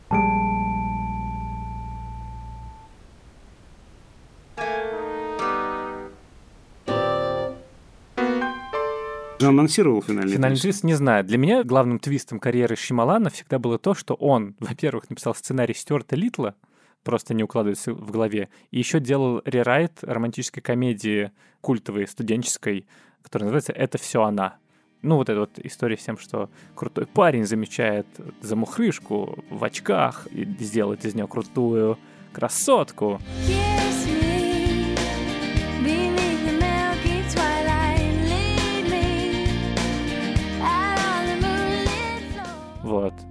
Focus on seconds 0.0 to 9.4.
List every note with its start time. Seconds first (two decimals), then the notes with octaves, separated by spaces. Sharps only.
0.11 A#1 G3 G#3 A5 D7
4.58 A3 A#3 G#5
4.93 D#4
5.39 G3 B3
6.88 D#2 A#2 C4 G4 D5
8.17 A#3 B3 F#4
8.41 G5 C6 G6
8.73 A4 D5 C6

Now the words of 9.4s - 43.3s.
слушай, анонсировал финальный, Финальный твист. твист не знаю. Для меня главным твистом карьеры Шималана всегда было то, что он, во-первых, написал сценарий Стюарта Литла, просто не укладывается в голове, и еще делал рерайт романтической комедии культовой, студенческой, которая называется «Это все она». Ну, вот эта вот история с тем, что крутой парень замечает замухрышку в очках и сделает из нее крутую красотку. Вот.